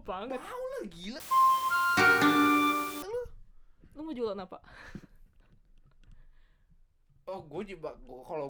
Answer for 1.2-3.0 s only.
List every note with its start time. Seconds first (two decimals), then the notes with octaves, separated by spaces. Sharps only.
1.31 C6
1.70 F6
1.97 F#4 G4 A#4
2.21 D4 D6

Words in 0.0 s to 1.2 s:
banget. Mau lah, gila